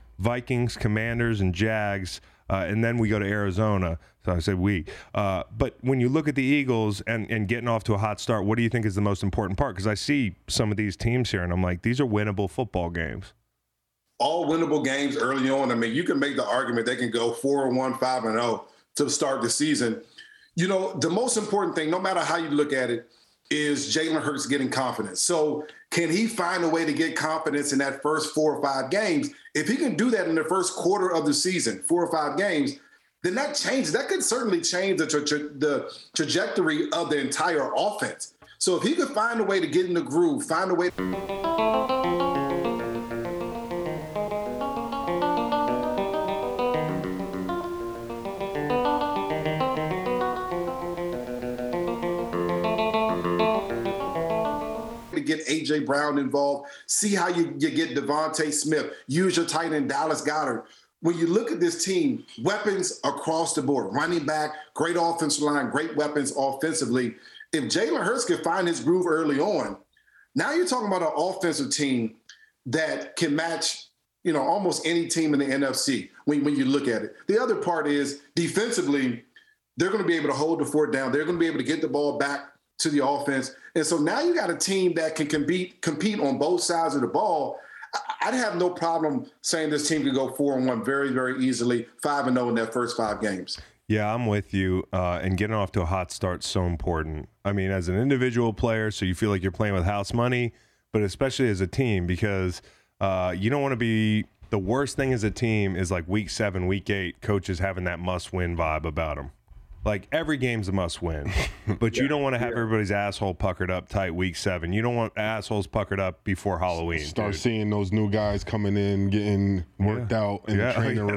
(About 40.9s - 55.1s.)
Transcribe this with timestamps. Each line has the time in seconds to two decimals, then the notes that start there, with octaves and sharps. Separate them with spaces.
40.98 F#2
41.13 G3
41.29 G3
41.44 E4
41.58 A3
41.74 C4
41.89 C4
42.04 F3
42.20 C#4
42.35 C#3
42.50 F3
42.65 A#3
42.79 A#2
42.95 A#3
43.11 A#2
43.25 F3
43.41 A#3
43.55 A#3
43.71 F3
43.86 D#3
44.01 D#3
44.16 G#3
44.31 G#3
44.46 B2
44.61 C#4
44.76 A#3
44.92 C#4
45.08 F3
45.22 D4
45.37 A#3
45.52 D4
45.68 B2
45.83 D#4
45.98 G3
46.14 D#4
46.28 G3
46.43 B3
46.59 B3
46.74 D#3
46.89 F#2
47.04 F#2
47.19 G3
47.33 F#2
47.49 F4
47.64 F4
47.80 A#2
47.95 A#2
48.10 A#3
48.25 G3
48.41 G3
48.55 D3
48.70 B3
48.85 D4
49.01 D4
49.16 G3
49.30 D#3
49.46 D#3
49.60 C4
49.77 D#3
49.91 F#3
50.06 B3
50.21 F#4
50.36 F#4
50.51 F3
50.67 C4
50.82 F3
50.97 F3
51.13 B2
51.27 B2
51.42 B2
51.58 B2
51.73 F3
51.87 A#3
52.03 F3
52.19 A#3
52.33 F2
52.49 F3
52.64 A3
52.78 A3
52.94 A3
53.09 F2
53.24 F2
53.39 A3
53.55 G3
53.70 A#2
53.85 G3
54.00 C#4
54.15 E3
54.30 A3
54.45 D4
54.61 A3
54.75 A#3
54.91 A#3